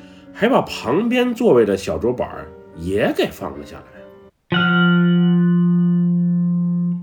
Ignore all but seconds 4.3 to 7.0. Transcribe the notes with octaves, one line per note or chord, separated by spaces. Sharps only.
F3 F#5 F6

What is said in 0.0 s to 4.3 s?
还把旁边座位的小桌板也给放了下来。